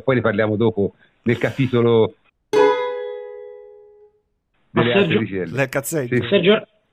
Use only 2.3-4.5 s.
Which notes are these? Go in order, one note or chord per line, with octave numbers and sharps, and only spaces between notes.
G#4 B4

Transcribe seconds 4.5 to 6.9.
delle Sergio, altre vicende. Sì. Sergio,